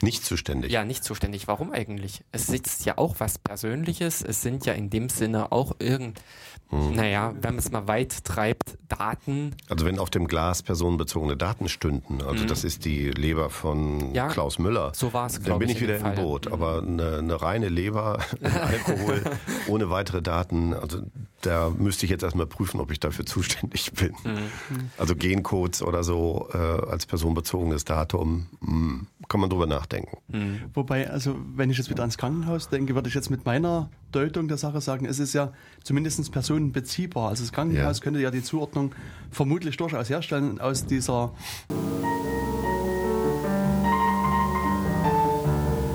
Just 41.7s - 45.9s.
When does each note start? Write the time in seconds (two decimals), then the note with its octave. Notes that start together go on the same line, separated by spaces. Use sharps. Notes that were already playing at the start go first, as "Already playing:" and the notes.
Already playing: F#2 A2 D#3
41.83 F#2
42.03 A3 A#5
42.24 C2
42.43 A3
42.64 F#3 A#5
42.84 F#3
43.04 A3
43.24 D3
43.44 G3
43.64 D2
43.84 D3 A#5
43.92 C6
44.00 A#5
44.04 G3 C6
44.16 A#5
44.24 D2 C6
44.32 A#5
44.39 C6
44.45 F#3 A#5
44.55 C6
44.63 G2 A#5
44.85 A1
45.04 D3 A5
45.24 D3
45.44 D2
45.64 C2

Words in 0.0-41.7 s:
Nicht zuständig. Ja, nicht zuständig. Warum eigentlich? Es sitzt ja auch was Persönliches. Es sind ja in dem Sinne auch irgend, hm. naja, wenn man es mal weit treibt, Daten. Also wenn auf dem Glas personenbezogene Daten stünden, also hm. das ist die Leber von ja, Klaus Müller. So war es, Dann bin ich, ich wieder im Boot. Aber eine, eine reine Leber, Alkohol, ohne weitere Daten, also da müsste ich jetzt erstmal prüfen, ob ich dafür zuständig bin. Mhm. Also Gencodes oder so äh, als personenbezogenes Datum, mh, hm, kann man drüber nachdenken. Mhm. Wobei, also wenn ich jetzt wieder ans Krankenhaus denke, würde ich jetzt mit meiner Deutung der Sache sagen, es ist ja zumindest personenbeziehbar. Also das Krankenhaus ja. könnte ja die Zuordnung vermutlich durchaus herstellen aus dieser,